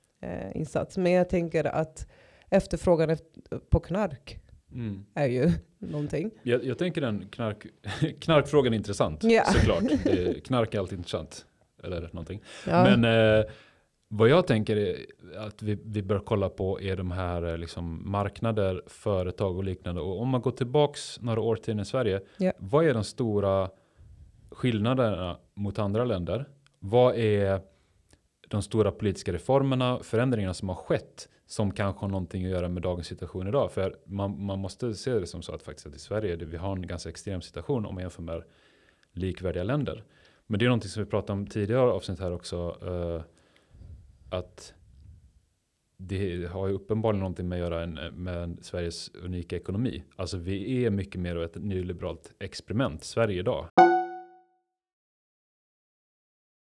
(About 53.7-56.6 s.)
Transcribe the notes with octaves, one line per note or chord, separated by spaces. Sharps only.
F3 F#5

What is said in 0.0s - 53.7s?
eh, insats, men jag tänker att efterfrågan på knark är ju någonting. Jag, jag tänker den knark, knarkfrågan är intressant Ja. såklart. Knark är alltid intressant. Eller någonting. Ja. Men eh, vad jag tänker är att vi, vi bör kolla på är de här eh, liksom marknader, företag och liknande. Och om man går tillbaks några år till i Sverige. Ja. Vad är de stora skillnaderna mot andra länder? Vad är de stora politiska reformerna, förändringarna som har skett som kanske har någonting att göra med dagens situation idag? För man, man måste se det som så att faktiskt att i Sverige det, vi har en ganska extrem situation om man jämför med likvärdiga länder. Men det är någonting som vi pratade om tidigare avsnitt här också. eh, att det har ju uppenbarligen någonting med att göra med Sveriges unika ekonomi. Alltså vi är mycket mer av ett nyliberalt experiment, Sverige idag.